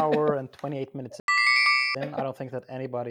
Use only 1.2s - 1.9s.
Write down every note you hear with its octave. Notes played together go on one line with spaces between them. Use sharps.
D6 B6
C7
D6 C#7
D7
D6 C#7